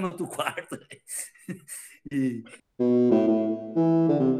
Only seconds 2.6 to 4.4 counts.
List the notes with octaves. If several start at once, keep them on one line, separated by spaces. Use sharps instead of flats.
B2
A2
A2
E3
D3
C3